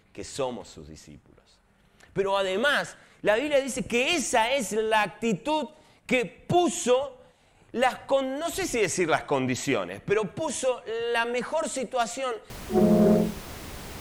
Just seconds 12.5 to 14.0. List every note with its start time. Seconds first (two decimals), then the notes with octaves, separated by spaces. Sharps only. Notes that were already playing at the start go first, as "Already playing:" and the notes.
12.71 A2 F3 G#3 F#4
13.01 G4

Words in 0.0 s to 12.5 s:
que somos sus discípulos. Pero además, la Biblia dice que esa es la actitud que puso las, no sé si decir las condiciones, pero puso la mejor situación